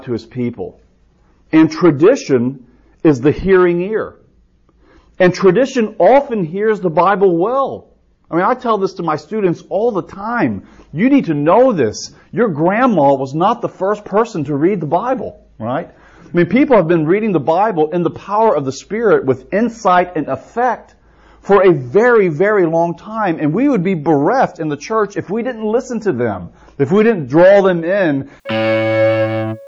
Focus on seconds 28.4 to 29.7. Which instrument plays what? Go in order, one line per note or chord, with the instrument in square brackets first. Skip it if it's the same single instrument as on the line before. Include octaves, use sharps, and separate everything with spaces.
[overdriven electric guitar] A2 [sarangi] C#5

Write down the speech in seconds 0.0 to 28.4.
to his people. And tradition is the hearing ear. And tradition often hears the Bible well. I mean, I tell this to my students all the time. You need to know this. Your grandma was not the first person to read the Bible, right? I mean, people have been reading the Bible in the power of the Spirit with insight and effect for a very, very long time. And we would be bereft in the church if we didn't listen to them, if we didn't draw them in